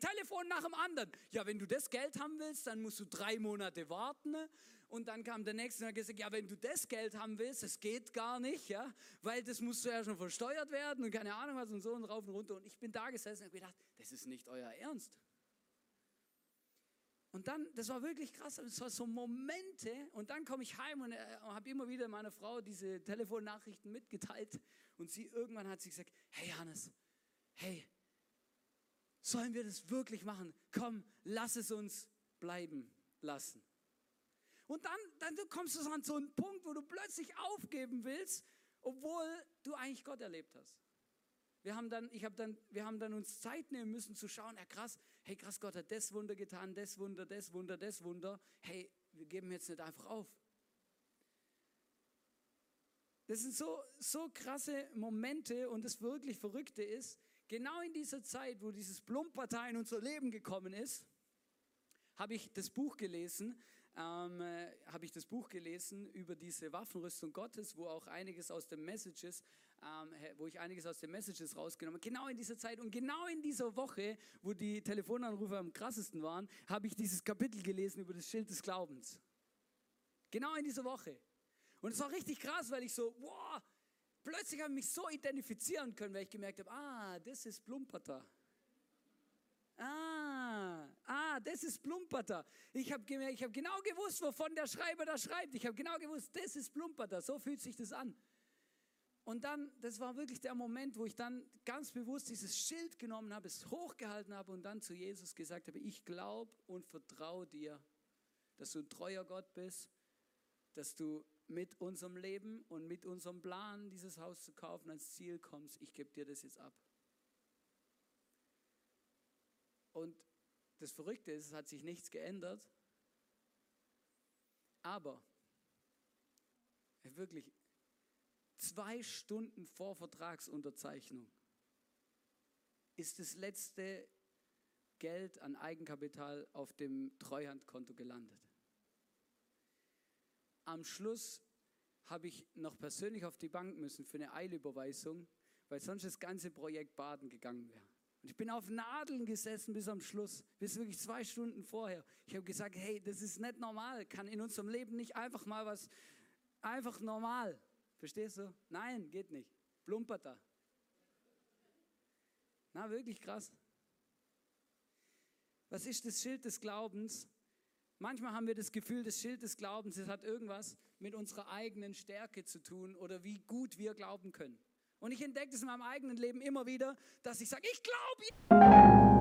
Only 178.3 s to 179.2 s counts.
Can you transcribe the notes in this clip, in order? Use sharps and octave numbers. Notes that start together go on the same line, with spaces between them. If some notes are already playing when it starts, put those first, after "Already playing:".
G#3 F5
G5
C2
G#5
A#2